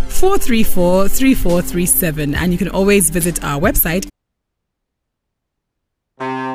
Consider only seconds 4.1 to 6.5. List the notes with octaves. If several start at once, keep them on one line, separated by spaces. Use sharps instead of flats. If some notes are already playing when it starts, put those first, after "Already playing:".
C3